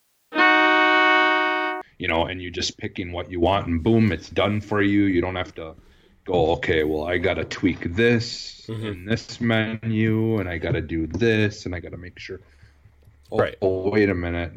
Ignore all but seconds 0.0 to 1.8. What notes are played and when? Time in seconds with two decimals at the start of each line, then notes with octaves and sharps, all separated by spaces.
0.33 D#4 F#4